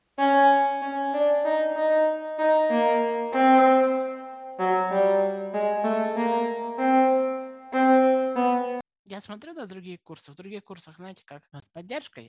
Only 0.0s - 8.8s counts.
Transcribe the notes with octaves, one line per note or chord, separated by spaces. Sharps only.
C#4
C#4
D4
D#4
D#4
D#4
A#3
C4
F#3
G3
G#3
A3
A#3
C4
C4
B3